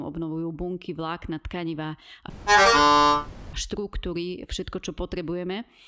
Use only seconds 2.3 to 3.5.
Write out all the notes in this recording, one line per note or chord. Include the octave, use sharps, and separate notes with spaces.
G#3
G3
A#3
D3